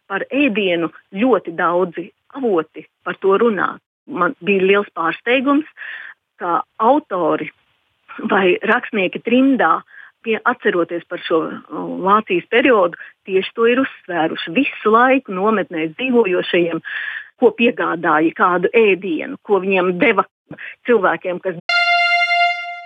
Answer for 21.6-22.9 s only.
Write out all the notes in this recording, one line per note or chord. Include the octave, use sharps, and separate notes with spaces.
F5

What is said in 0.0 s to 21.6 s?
par ēdienu ļoti daudzi avoti par to runā. Man bija liels pārsteigums, ka autori vai rakstnieki trimdā, pie, atceroties par šo Vācijas periodu, tieši to ir uzsvēruši. Visu laiku nometnēs dzīvojošajiem, ko piegādāja kādu ēdienu, ko viņiem deva cilvēkiem, kas